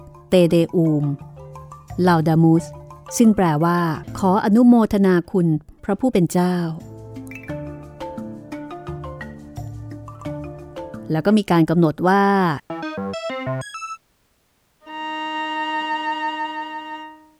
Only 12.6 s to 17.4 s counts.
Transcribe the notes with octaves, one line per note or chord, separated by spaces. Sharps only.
E3
D#4
G2
E5
C4
C3
G#6
E6
D#4 A#5